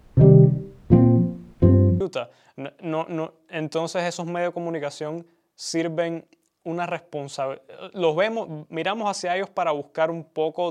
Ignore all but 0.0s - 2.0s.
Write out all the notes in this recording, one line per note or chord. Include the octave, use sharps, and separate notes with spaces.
C3 D#3 G3
A#2 F3 C4
G2 F3 C4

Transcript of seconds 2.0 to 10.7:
Utah. Entonces esos medios de comunicación sirven una responsabilidad. Los vemos, miramos hacia ellos para buscar un poco